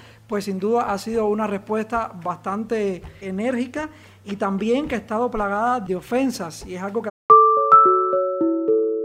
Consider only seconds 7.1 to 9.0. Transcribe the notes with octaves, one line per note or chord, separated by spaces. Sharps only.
A4 D6
C#5
E6
F#4
C#5
E4
A4